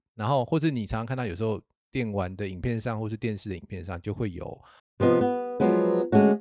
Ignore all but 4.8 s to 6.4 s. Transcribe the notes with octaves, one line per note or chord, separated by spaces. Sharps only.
C3 F3 B3 D#5
B3
F3 F#3 G#3 B3
D3 G#3 A3 C#4 F#4